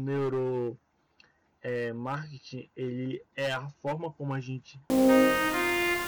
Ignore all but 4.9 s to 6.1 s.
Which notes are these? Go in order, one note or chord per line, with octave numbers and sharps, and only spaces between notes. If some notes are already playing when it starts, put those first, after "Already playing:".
Already playing: D#3 G3 C4
D#4
F4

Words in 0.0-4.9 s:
neuro é, marketing ele é a forma como a gente